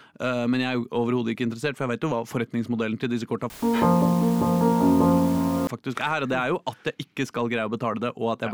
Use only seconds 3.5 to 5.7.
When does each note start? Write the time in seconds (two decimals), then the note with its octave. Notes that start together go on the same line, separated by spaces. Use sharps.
3.62 A#3
3.82 F3
4.02 F3
4.21 A#3
4.41 F3
4.61 A#3
4.80 F#2
5.00 F3